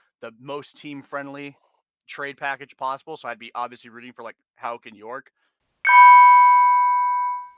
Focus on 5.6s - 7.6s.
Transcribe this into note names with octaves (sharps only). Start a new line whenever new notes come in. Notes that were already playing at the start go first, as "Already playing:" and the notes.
B5 G6 C#7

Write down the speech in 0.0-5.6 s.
the most team friendly trade package possible. So I'd be obviously rooting for like Houck and Yorke.